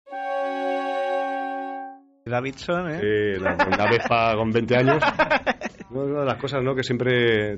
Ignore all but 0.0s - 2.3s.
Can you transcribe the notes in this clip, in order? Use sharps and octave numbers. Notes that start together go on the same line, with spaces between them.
C#4 F#4 C#5 G5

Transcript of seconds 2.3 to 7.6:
Davidson, ¿eh? Eh, la, la Vespa con 20 años. No, es una de las cosas ¿no? que siempre